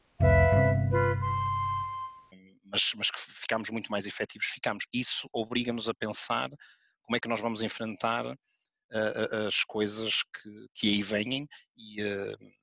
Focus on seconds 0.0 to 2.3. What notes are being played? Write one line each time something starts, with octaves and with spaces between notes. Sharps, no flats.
F1 C2 B4 E5 F5
G1 C3
F4 B4
C6